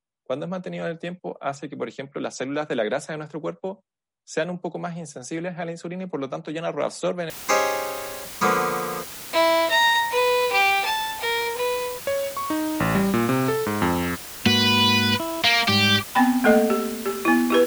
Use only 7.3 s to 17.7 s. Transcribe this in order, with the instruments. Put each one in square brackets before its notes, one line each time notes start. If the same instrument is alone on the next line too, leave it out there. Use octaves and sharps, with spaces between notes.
[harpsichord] C#4 D#4 G4 G#4 C5
D3 F3 A#3 B3
[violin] E4
A#5
B4
G4
A5
A#4
B4
[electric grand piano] C#5
C#6
D#4
A1
G3
A#2
C3
A4
G#2
F2
[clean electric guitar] G#2 A#3 F#4 [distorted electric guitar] B4
[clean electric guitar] E4
[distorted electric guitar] A#3 [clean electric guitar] F5
[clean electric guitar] G#2 G3 [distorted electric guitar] G4
[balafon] B3 C4 G5 B5
A3 A#3 A4 D#5
G4
G4
B3 E4
E4 G4 B4